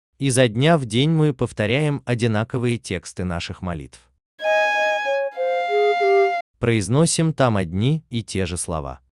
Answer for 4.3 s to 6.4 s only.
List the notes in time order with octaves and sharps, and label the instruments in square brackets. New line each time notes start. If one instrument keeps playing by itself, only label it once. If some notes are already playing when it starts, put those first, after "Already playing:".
[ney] D#5 [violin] G#5
[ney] D#5
C#5
[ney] C5 [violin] F5
[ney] G#4
G#4
G4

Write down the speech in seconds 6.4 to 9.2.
произносим там одни и те же слова.